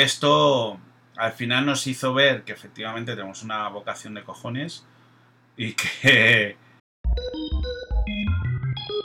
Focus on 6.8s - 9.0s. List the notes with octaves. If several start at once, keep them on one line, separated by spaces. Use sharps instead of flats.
A#1
B4
D#4
C2
B4
G#1
G#3
F2
B2
C3
G#5
G#4